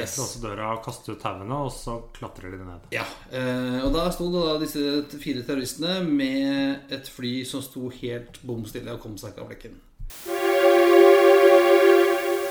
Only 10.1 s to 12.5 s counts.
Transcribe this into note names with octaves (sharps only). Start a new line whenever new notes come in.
F4 G4 C#5